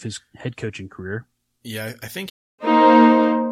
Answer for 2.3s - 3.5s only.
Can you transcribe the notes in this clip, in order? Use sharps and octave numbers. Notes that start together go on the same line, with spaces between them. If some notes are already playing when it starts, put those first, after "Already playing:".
A#3 D#4 C5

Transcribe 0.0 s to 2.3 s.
his head coaching career. Yeah, I think